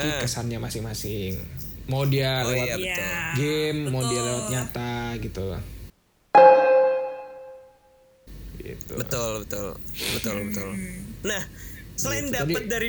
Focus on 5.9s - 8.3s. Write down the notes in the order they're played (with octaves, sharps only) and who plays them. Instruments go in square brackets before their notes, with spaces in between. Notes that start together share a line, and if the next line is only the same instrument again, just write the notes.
[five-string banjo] C5 G#5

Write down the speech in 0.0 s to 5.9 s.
Heeh. kesannya masing-masing. Mau dia Oh, lewat iya, Iya, betul. game, mau dia betul. lewat nyata gitu.